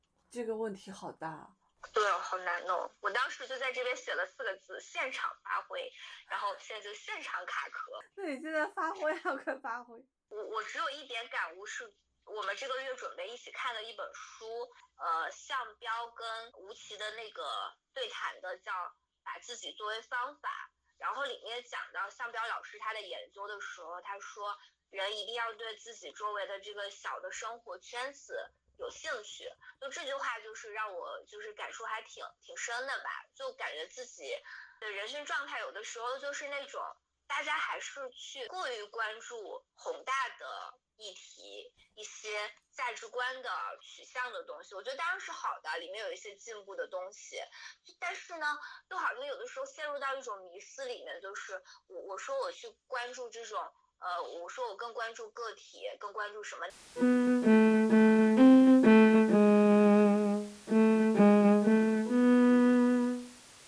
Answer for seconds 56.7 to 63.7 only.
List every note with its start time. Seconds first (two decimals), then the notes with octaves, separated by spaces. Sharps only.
56.98 B3
57.45 A3
57.91 A3
58.37 C4
58.84 A3
59.30 G#3
60.70 A3
61.16 G#3
61.63 A3
62.09 B3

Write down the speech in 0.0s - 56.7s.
这个问题好大。对，好难弄。我当时就在这边写了四个字：现场发挥。然后现在就现场卡壳。那你现在发挥啊，快发挥！我我只有一点感悟，是我们这个月准备一起看的一本书，呃，向彪跟吴奇的那个对谈的，叫《把自己作为方法》。然后里面讲到向彪老师他的研究的时候，他说人一定要对自己周围的这个小的生活圈子。有兴趣，就这句话就是让我就是感触还挺挺深的吧，就感觉自己的人生状态有的时候就是那种大家还是去过于关注宏大的议题，一些价值观的取向的东西，我觉得当然是好的，里面有一些进步的东西，但是呢，就好像有的时候陷入到一种迷思里面，就是我我说我去关注这种。呃，我说我更关注个体，更关注什么？